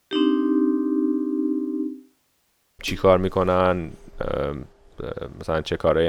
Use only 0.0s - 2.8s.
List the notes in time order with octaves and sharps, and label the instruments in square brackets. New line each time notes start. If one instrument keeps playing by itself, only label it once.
[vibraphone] C4 D4 D#4 G4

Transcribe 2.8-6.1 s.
چی کار می‌کنن مثلا چه کارهایی